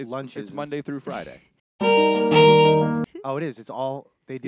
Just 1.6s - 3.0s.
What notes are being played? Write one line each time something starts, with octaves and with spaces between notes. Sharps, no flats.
G3 A#4
D#4
A#3
D#3 A#4
G3
D#4
A#3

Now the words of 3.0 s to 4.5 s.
Oh, it is. It's all they do.